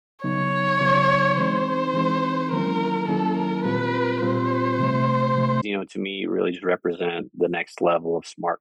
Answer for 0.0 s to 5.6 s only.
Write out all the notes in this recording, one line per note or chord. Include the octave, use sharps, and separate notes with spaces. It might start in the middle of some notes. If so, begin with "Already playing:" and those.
C#3 F#3 B3 D#4 C#5
C#3 F#3 B3 D#4
E3 G#3 C4 D#4 C5
E3 G#3 C4 D#4
D#3 F#3 A#3 C#4 E4 A#4
D#3 F#3 A#3 C#4 E4 A4
A#4
A#2 G3 C4 F4 B4
A#2 G3 C4 F4 C5
C3 F3 A3
C3 F3 A3